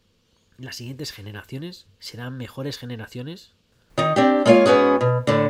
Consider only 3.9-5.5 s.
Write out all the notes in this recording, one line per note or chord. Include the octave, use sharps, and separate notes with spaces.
D#3 D#4
C4 D4 G4
G#3 A#3 F4 C#5 F5
G#2 B3 C#4 F#4 G#4
B2
A2 D3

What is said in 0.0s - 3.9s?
las siguientes generaciones serán mejores generaciones